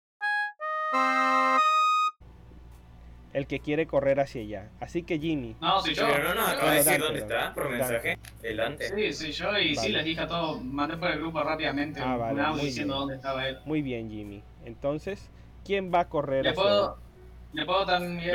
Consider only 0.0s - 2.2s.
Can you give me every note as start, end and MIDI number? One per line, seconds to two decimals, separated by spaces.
0.22 0.46 80
0.62 1.84 75
0.93 1.57 60
0.93 1.57 72
0.93 1.57 88
1.57 2.07 87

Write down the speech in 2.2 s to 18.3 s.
el que quiere correr hacia allá. Así que Jimmy, No, soy yo. Pero no nos Soy acaba de decir dónde Dante. está por mensaje. El Dante. yo. Sí, soy yo y sí les dije a todos, mandé por el grupo rápidamente Ah, un vale, audio muy diciendo bien. dónde estaba él. muy bien Jimmy. Entonces, ¿quién va a correr Le hacia puedo, le puedo también...